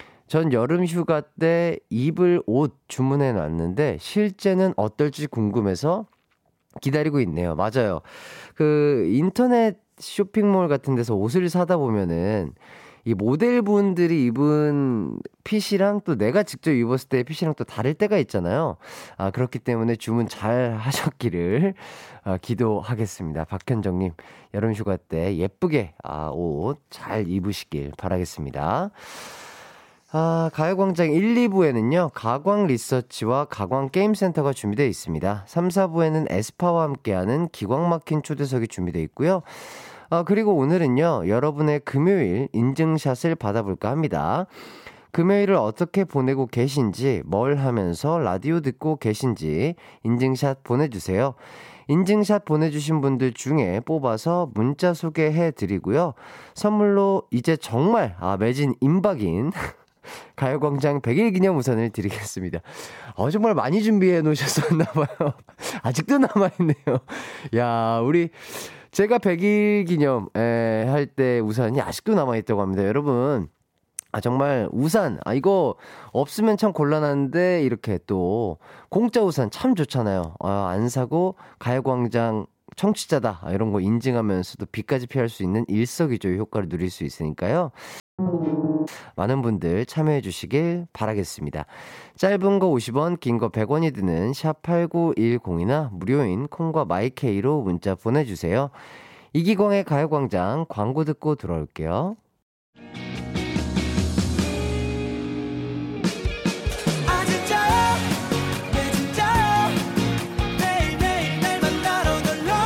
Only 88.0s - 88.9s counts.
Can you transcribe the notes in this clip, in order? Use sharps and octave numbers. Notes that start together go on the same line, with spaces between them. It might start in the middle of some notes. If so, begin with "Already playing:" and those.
F#3
F3
E3
D#3
D3
D#3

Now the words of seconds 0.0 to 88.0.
전 여름 휴가 때 입을 옷 주문해 놨는데 실제는 어떨지 궁금해서 기다리고 있네요. 맞아요. 그 인터넷 쇼핑몰 같은 데서 옷을 사다 보면은 이 모델분들이 입은 핏이랑 또 내가 직접 입었을 때의 핏이랑 또 다를 때가 있잖아요. 아, 그렇기 때문에 주문 잘 하셨기를 아, 기도하겠습니다. 박현정님, 여름 휴가 때 예쁘게 아, 옷잘 입으시길 바라겠습니다. 아, 가요광장 1, 2부에는요, 가광 리서치와 가광 게임센터가 준비되어 있습니다. 3, 4부에는 에스파와 함께하는 기광 막힌 초대석이 준비되어 있고요. 아, 그리고 오늘은요, 여러분의 금요일 인증샷을 받아볼까 합니다. 금요일을 어떻게 보내고 계신지, 뭘 하면서 라디오 듣고 계신지 인증샷 보내주세요. 인증샷 보내주신 분들 중에 뽑아서 문자 소개해 드리고요. 선물로 이제 정말, 아, 매진 임박인 가요광장 100일 기념 우산을 드리겠습니다. 어, 정말 많이 준비해 놓으셨었나봐요. 아직도 남아있네요. 야, 우리, 제가 100일 기념, 에, 할때 우산이 아직도 남아 있다고 합니다. 여러분. 아, 정말, 우산. 아, 이거 없으면 참 곤란한데, 이렇게 또, 공짜 우산 참 좋잖아요. 아, 안 사고, 가요광장 청취자다 아, 이런 거 인증하면서도 비까지 피할 수 있는 일석이조의 효과를 누릴 수 있으니까요.